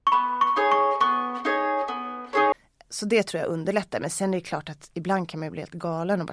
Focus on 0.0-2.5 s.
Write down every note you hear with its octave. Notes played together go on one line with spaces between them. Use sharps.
C#6
B3 B5
C#6
D#4 G#4 C#5
C#6
B3 C#6
D#4 G#4 C#5
B3
D#4 G#4 C#5